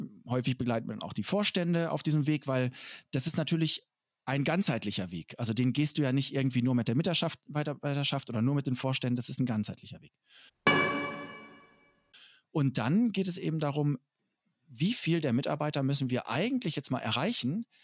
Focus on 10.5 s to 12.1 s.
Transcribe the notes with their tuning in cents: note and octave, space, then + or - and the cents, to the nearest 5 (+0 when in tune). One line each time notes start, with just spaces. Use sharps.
D5 -40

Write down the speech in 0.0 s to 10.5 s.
Häufig begleiten wir auch die Vorstände auf diesem Weg, weil das ist natürlich ein ganzheitlicher Weg. Also den gehst du ja nicht irgendwie nur mit der Mitarbeiterschaft oder nur mit den Vorständen, das ist ein ganzheitlicher Weg.